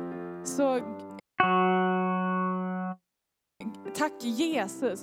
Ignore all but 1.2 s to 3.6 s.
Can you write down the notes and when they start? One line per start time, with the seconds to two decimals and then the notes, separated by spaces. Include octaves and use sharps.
1.40 F#3 F#4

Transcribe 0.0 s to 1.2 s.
Så